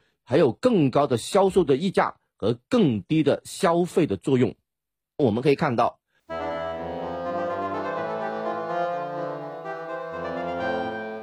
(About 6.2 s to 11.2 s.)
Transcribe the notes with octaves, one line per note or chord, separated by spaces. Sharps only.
E2 E4
D4
E2 E4
F2
F3
G2 F4
G4
G2 F4
F4
E3 A4
C5
A2 B4
A4
E3 G4
E3 F4
F3 F4
D3
E3
E3
E3 G4
E3 C5
F2 C5
D5
F2 F5
F5
A2 G5
A2